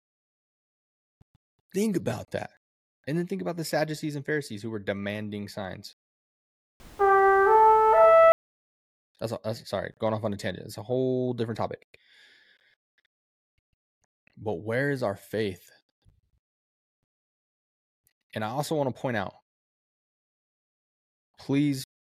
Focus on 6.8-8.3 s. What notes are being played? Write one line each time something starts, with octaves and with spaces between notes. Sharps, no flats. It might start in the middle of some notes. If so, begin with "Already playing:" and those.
G4
A4
E5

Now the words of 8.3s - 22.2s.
that's, that's sorry going off on a tangent it's a whole different topic. But where is our faith? And i also want to point out please